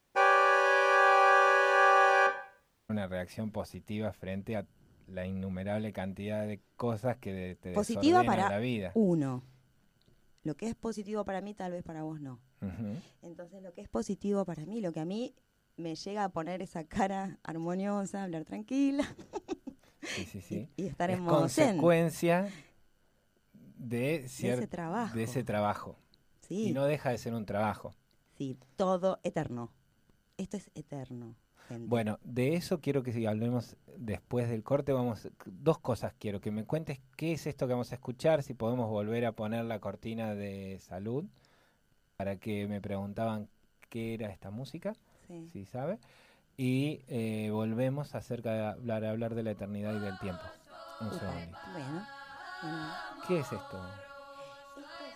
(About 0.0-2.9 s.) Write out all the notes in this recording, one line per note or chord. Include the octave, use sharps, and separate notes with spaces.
G4 B4 C#5 D5 G5 G#5